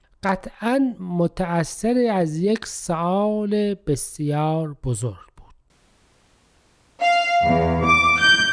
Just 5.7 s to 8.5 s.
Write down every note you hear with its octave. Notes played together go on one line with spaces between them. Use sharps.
F5
E2
D6
G6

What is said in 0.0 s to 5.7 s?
قطعا متأثر از یک سوال بسیار بزرگ بود.